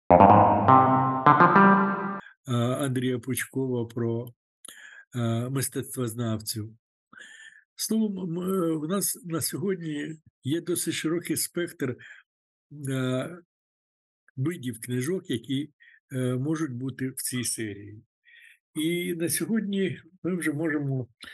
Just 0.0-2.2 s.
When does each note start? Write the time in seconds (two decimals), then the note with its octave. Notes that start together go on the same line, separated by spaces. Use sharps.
0.11 F2
0.20 G2
0.30 G#2
0.68 C3
1.26 D3
1.40 F3
1.56 G3